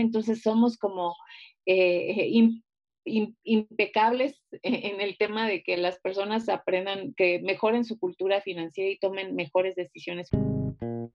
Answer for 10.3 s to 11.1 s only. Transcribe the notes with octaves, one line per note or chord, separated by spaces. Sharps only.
G#1 C3 G3 G#3
A#2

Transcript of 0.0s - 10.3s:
Entonces somos como eh, impecables en el tema de que las personas aprendan, que mejoren su cultura financiera y tomen mejores decisiones